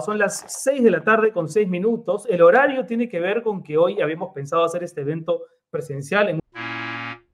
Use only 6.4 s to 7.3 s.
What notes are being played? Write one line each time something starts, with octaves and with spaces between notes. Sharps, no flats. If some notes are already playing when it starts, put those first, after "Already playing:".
A#2 A#3 C#4 E4